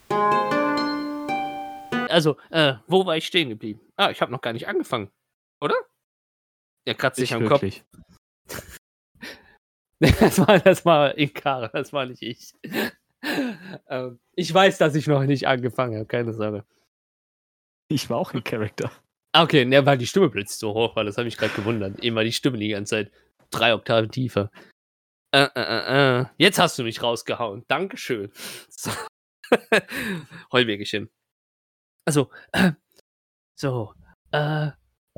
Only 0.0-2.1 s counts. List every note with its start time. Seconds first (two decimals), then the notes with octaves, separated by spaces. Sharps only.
0.11 G#3
0.32 C5
0.51 D4
0.77 C6
1.29 G5
1.92 B3